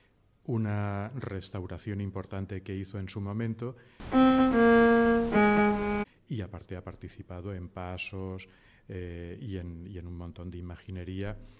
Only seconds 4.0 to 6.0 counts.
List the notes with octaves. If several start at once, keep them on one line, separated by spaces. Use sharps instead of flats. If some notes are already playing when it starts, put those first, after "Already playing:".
C4
A#3
G#3
G#3